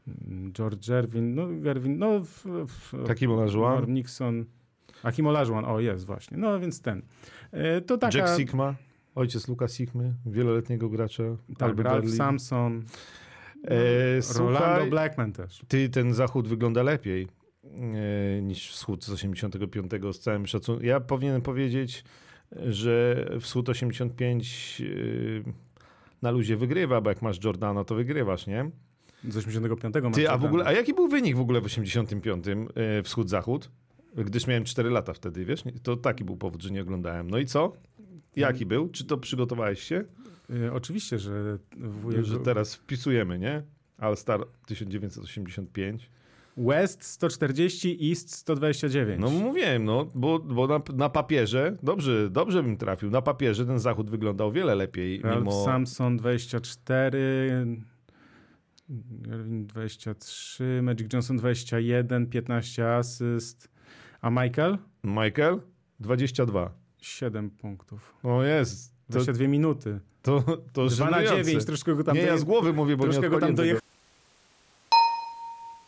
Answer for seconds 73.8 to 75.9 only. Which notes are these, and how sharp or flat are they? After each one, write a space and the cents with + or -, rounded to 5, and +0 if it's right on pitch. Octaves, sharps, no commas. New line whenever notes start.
A#5 -20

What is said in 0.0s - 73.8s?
George Gervin, no, Gervin, no w, w, Hakim Olajuwon. Nixon, Hakim Olajuwon, o jest właśnie, no więc ten. E, To taka, Jack Sigma, ojciec Luka Sigmy, wieloletniego gracza. tak, Albert Ralph. Samson, E, Rolando słuchaj, Blackman też. ty ten zachód wygląda lepiej e, niż wschód z 85 z całym szacunkiem. Ja powinienem powiedzieć, że wschód 85 e, na luzie wygrywa, bo jak masz Jordana, to wygrywasz, nie? Z 85 masz Ty, a w ogóle, a jaki był wynik w ogóle w 85 e, wschód-zachód? Gdyż miałem 4 lata wtedy, wiesz? To taki był powód, że nie oglądałem. No i co? Jaki był? Czy to przygotowałeś się? Y, Oczywiście, że wujek... Że teraz wpisujemy, nie? All Star 1985. West 140, East 129. No mówiłem, no, bo, bo na, na papierze, dobrze, dobrze bym trafił, na papierze ten zachód wyglądał wiele lepiej, Ralph mimo... Samson 24, Gervin 23, Magic Johnson 21, 15 asyst, a Michael? Michael? 22. 7 punktów. O jest, to, 22 minuty. to, to 2 na żenujące. 9, troszkę go tam, Nie, ja z głowy mówię, bo nie troszkę go tam odpaliłem